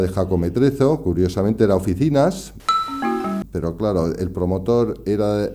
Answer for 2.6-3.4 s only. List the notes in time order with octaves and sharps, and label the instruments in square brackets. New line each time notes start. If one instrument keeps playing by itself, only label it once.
[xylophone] E6
[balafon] C#4
A#3 E4 F#4
G3 G5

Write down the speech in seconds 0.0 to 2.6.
de Jacometrezo, curiosamente era oficinas,